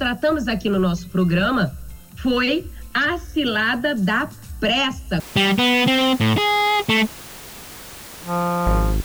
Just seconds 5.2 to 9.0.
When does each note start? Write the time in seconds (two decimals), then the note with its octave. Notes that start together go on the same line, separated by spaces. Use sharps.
5.36 G3
5.58 B3
5.87 C4
6.20 A2
6.37 G#4
6.89 A3
8.23 F3
8.66 G#1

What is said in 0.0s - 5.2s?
tratamos aqui no nosso programa foi a cilada da pressa.